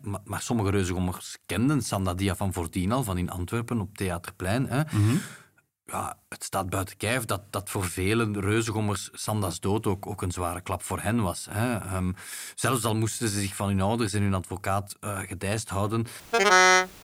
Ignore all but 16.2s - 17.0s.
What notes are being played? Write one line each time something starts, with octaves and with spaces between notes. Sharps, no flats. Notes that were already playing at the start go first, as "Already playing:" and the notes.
A#3
G3
G#3
F#3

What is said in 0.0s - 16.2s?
Maar, maar sommige reuzengommers kenden Sandadia van Voordien al, van in Antwerpen op Theaterplein. Hè? Mhm. Ja, het staat buiten kijf dat, dat voor velen reuzengommers Sanda's dood ook, ook een zware klap voor hen was. Hè? Ehm, zelfs al moesten ze zich van hun ouders en hun advocaat gedijst houden,